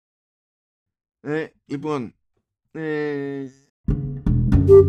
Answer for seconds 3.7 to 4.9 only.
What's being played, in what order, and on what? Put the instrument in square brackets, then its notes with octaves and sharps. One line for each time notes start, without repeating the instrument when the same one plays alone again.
[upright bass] C#3 B3
E1
F#2 D3
[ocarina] G4